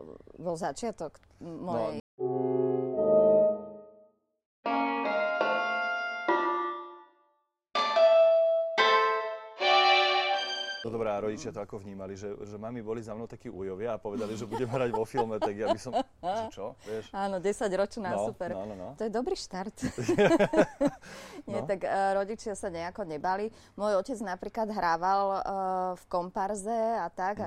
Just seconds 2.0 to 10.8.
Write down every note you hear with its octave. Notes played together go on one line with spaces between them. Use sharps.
C3 F#4 G#4
D#2 A2 G#3 A4 D#5
A#3 C#4
G#3 F5
A3 C5
D4 F4
D5 A5 D6
E5
A4 C5 E5 A5
F#4 D5 E5 G5
G6